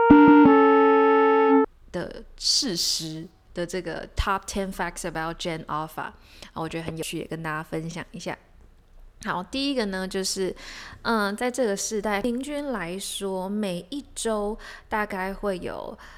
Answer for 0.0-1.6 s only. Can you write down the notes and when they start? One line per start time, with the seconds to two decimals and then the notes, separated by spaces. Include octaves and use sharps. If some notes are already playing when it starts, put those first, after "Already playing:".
Already playing: A#4
0.11 D4
0.28 D4
0.45 C#4 A4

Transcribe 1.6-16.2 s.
的事实的这个 Top Ten Facts About Gen Alpha，我觉得很有趣，也跟大家分享一下。好，第一个呢，就是嗯，在这个世代，平均来说，每一周大概会有